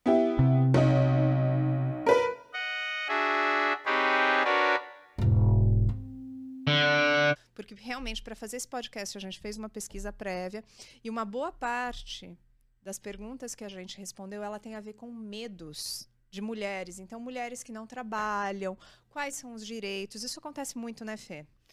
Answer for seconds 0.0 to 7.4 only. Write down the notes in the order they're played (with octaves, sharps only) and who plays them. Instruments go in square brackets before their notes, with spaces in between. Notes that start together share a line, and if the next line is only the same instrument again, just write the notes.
[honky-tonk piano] B3 E4 G4
[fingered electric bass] C3
[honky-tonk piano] B1 D#4
A#4 B4 B5
[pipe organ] D#5 F#5
D4 F#4 G#4 E5
C4 D#4 G4 G#4 B4 C#5
D4 F#4 A#4 B4 C#5 D5
[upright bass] E1 G#2
C4
[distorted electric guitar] D3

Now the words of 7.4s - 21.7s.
porque realmente para fazer esse podcast a gente fez uma pesquisa prévia e uma boa parte das perguntas que a gente respondeu, ela tem a ver com medos de mulheres. Então, mulheres que não trabalham, quais são os direitos? Isso acontece muito, né, Fê?